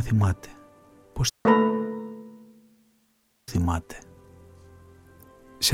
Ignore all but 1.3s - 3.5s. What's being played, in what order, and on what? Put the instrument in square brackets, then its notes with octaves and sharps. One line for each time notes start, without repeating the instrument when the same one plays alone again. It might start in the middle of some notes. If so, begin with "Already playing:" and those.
[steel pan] A3 A#3 A4 B4 A#5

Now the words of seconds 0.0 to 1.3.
θυμάται. Πώς